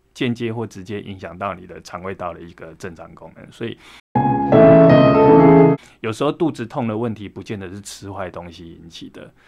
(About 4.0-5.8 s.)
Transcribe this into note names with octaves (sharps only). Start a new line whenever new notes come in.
C#2 G#5
C#3 E3 A3 E5
C#2 D#5
A4
C#3 E3 A3
G#4